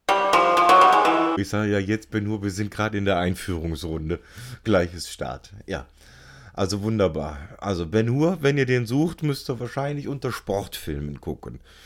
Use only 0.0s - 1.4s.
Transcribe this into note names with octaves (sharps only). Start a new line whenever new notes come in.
G3
F3
F3
F#3
G3
G#3
E3